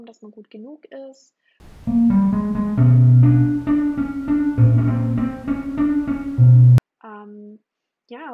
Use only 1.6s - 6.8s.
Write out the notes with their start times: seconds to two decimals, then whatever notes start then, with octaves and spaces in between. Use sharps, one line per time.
1.87 A#3
2.10 G3
2.33 G#3
2.55 G#3
2.77 B2 C#4
3.23 D4
3.67 D4
3.98 C#4
4.28 D4
4.57 A#2 C#4
4.78 C#4
4.88 C4
5.18 C4
5.48 C#4
5.78 D4
6.08 C#4
6.38 B2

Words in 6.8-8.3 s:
Ähm, ja,